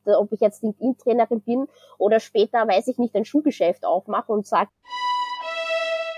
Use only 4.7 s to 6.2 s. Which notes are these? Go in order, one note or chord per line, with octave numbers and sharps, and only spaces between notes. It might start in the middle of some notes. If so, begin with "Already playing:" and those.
B5
E5